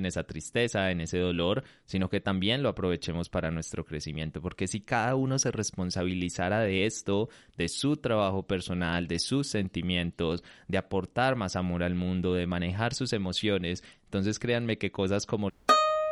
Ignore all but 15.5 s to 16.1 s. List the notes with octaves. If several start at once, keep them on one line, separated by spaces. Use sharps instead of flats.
D#5